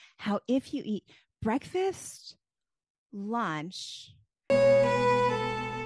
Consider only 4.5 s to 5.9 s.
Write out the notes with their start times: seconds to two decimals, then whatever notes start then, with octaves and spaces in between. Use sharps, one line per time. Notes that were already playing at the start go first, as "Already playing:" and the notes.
Already playing: B2 G#3 B3 C#5
4.85 B4
5.30 A4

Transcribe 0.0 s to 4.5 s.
how if you eat breakfast, lunch,